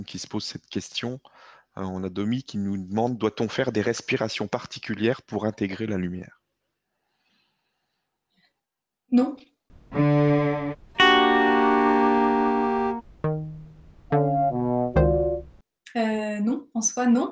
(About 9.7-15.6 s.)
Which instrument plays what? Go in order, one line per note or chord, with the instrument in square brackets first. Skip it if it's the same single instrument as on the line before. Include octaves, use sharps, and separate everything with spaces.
[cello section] D3
[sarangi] A#3 [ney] D4 [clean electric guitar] F#4 [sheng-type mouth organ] G4
[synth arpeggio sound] D#3
[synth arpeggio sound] D3 [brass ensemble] C#4 F5
[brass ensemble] B2
[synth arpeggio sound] C#2 D#3 C5 [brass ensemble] F4 F#4 D5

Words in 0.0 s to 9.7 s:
qui se posent cette question. Euh, on a Domi qui nous demande doit-on faire des respirations particulières pour intégrer la lumière? Non.